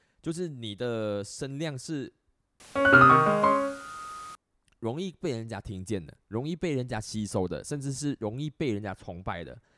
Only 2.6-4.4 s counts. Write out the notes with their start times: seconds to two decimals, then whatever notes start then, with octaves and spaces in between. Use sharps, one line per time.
2.75 C#4
2.85 F#6
2.92 C3 F6
3.01 D#6
3.09 D#3 C#6
3.26 G#3
3.43 C#4 C6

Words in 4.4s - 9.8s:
容易被人家听见的，容易被人家吸收的，甚至是容易被人家崇拜的